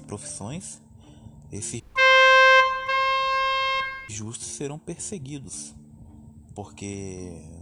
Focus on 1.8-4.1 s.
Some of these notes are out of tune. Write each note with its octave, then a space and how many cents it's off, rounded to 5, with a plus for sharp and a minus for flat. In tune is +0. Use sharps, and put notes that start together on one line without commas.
C5 +5
C5 +30